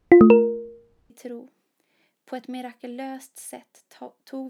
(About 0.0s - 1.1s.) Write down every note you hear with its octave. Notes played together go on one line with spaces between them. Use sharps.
F4
A3
A#4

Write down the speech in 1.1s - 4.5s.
tro på ett mirakulöst sätt tog